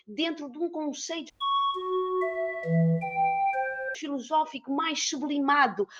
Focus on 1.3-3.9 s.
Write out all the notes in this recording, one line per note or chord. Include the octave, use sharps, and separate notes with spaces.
C#6
F#4
E5
E3
G5
C5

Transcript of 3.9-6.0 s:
filosófico mais sublimado,